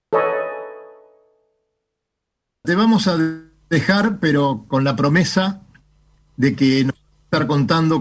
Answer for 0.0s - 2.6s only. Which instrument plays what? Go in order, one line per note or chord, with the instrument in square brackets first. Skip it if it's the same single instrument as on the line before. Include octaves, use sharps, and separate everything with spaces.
[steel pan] A4 B4 C#5 D#5 G#5 B5